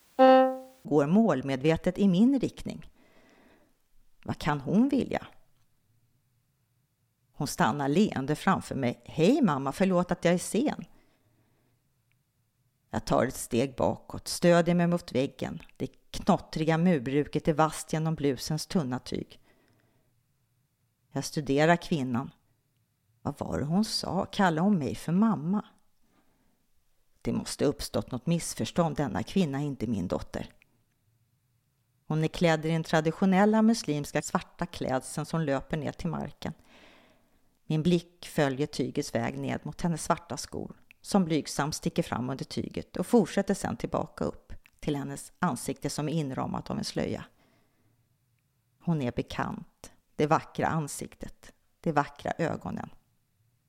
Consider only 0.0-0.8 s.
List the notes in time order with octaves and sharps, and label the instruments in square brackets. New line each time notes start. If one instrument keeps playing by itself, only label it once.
[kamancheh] C4